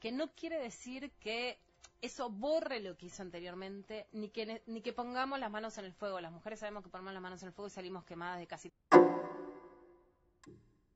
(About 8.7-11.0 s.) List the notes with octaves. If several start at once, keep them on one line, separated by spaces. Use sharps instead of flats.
F3 B3 D4 E4 F#4 G4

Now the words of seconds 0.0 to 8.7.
Que no quiere decir que eso borre lo que hizo anteriormente, ni que, ni que pongamos las manos en el fuego. Las mujeres sabemos que ponemos las manos en el fuego y salimos quemadas de casi